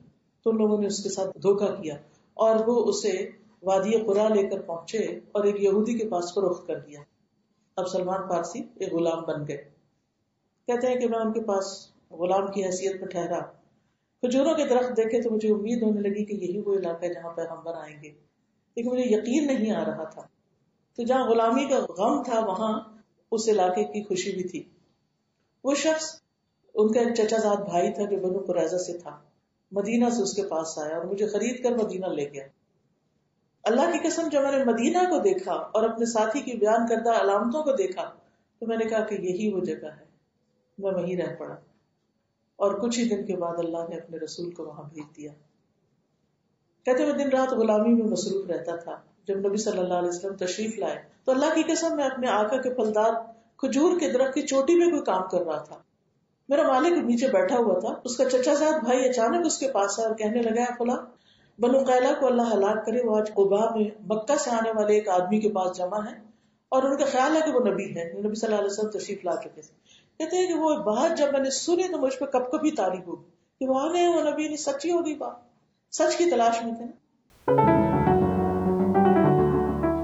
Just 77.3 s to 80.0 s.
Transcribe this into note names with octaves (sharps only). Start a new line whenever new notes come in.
C#3 B4
A4
E1 E4
E1
D2
F#1 F#4
F#1
F#3
F#3
F#3
G2
G2 G4
F#3 F#4
E4
D3 F#4
D2
D2
D2
E4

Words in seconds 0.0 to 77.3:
تو ان لوگوں نے اس کے ساتھ دھوکا کیا اور وہ اسے وادی قرا لے کر پہنچے اور ایک یہودی کے پاس فروخت کر دیا۔ اب سلمان فارسی ایک غلام بن گئے۔ کہتے ہیں کہ میں ان کے پاس غلام کی حیثیت میں ٹھہرا۔ کھجوروں کے درخت دیکھے تو مجھے امید ہونے لگی کہ یہی وہ علاقہ ہے جہاں پہ ہم آئیں گے۔ لیکن مجھے یقین نہیں آ رہا تھا۔ تو جہاں غلامی کا غم تھا، وہاں اس علاقے کی خوشی بھی تھی۔ وہ شخص ان کا ایک چچا زاد بھائی تھا جو بنو قریضہ سے تھا۔ مدینہ سے اس کے پاس آیا اور مجھے خرید کر مدینہ لے گیا۔ اللہ کی قسم جب میں نے مدینہ کو دیکھا اور اپنے ساتھی کی بیان کردہ علامتوں کو دیکھا تو میں نے کہا کہ یہی وہ جگہ ہے۔ میں وہیں رہ پڑا۔ اور کچھ ہی دن کے بعد اللہ نے اپنے رسول کو وہاں بھیج دیا۔ کہتے میں دن رات غلامی میں مصروف رہتا تھا۔ جب نبی صلی اللہ علیہ وسلم تشریف لائے تو اللہ کی قسم میں اپنے آقا کے پھلدار کھجور کے درخت کی چوٹی میں کوئی کام کر رہا تھا۔ میرا مالک نیچے بیٹھا ہوا تھا۔ اس کا چچا زاد بھائی اچانک اس کے پاس آیا اور کہنے لگا فلا بنو قیلا کو اللہ ہلاک کرے، وہ آج قبا میں مکہ سے آنے والے ایک آدمی کے پاس جمع ہے اور ان کا خیال ہے کہ وہ نبی ہے نبی صلی اللہ علیہ وسلم تشریف لا چکے تھے۔ کہتے ہیں کہ وہ بات جب میں نے سنی تو مجھ پہ کب کبھی تاریخ ہوگی کہ وہ آ گئے، وہ نبی نہیں، سچی ہوگی بات۔ سچ کی تلاش میں تھے نا۔